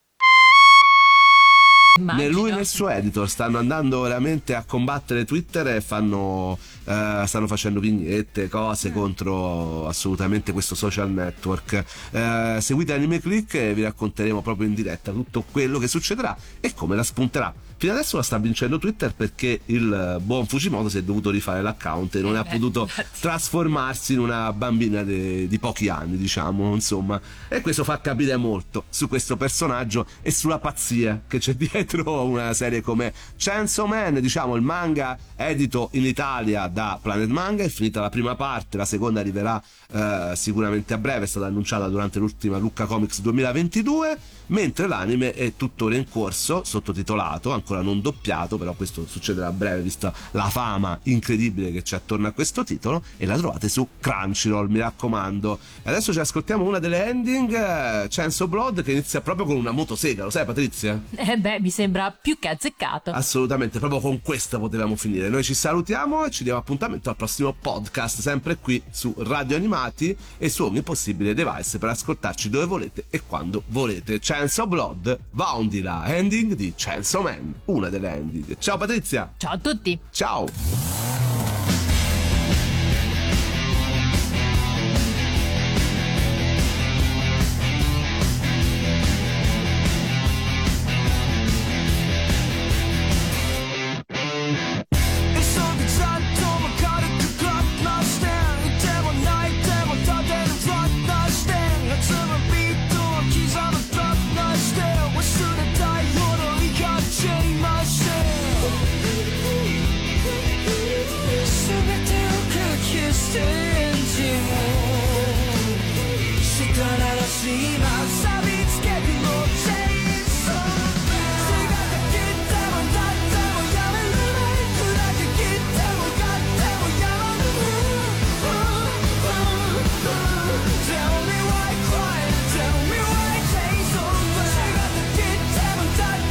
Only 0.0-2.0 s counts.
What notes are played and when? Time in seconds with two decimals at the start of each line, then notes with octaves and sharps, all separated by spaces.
0.22 C6
0.52 C#6
0.83 C#6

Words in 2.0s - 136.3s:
Né lui né il suo editor stanno andando veramente a combattere Twitter e fanno, eh, stanno facendo vignette, cose contro assolutamente questo social network. Eh, seguite Anime Click e vi racconteremo proprio in diretta tutto quello che succederà e come la spunterà. Fino adesso la sta vincendo Twitter perché il buon Fujimoto si è dovuto rifare l'account e non Eh ha beh, potuto infatti. trasformarsi in una bambina de- di pochi anni, diciamo, insomma. E questo fa capire molto su questo personaggio e sulla pazzia che c'è dietro una serie come Chainsaw Man, diciamo, il manga edito in Italia da Planet Manga, è finita la prima parte, la seconda arriverà eh, sicuramente a breve, è stata annunciata durante l'ultima Lucca Comics 2022, mentre l'anime è tuttora in corso, sottotitolato, ancora non doppiato, però questo succederà a breve vista la fama incredibile che c'è attorno a questo titolo e la trovate su Crunchyroll, mi raccomando. E adesso ci ascoltiamo una delle ending, eh, Chainsaw Blood, che inizia proprio con una motosega, lo sai Patrizia? Eh beh, mi sembra più che azzeccato. Assolutamente, proprio con questa potevamo finire. Noi ci salutiamo e ci diamo appuntamento al prossimo podcast, sempre qui su Radio Animati e su ogni possibile device per ascoltarci dove volete e quando volete. Chainsaw Blood va on di là, ending di Chainsaw Man, una delle ending. Ciao Patrizia, Ciao a tutti. ciao!